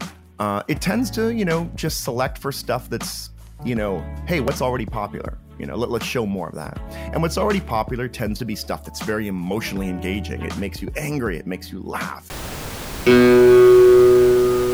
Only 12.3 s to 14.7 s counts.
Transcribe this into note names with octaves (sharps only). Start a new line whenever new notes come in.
B2 F#4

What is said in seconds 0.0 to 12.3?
Uh, it tends to, you know, just select for stuff that's you know, hey, what's already popular? You know, let, us show more of that. And what's already popular tends to be stuff that's very emotionally engaging. It makes you angry. It makes you laugh.